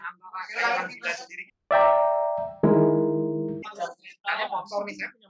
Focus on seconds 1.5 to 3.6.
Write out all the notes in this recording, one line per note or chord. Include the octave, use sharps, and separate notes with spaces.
D5 E5 G5 A#5
D#3 G#3 E4 A#4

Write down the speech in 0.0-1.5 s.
antara saya gila sendiri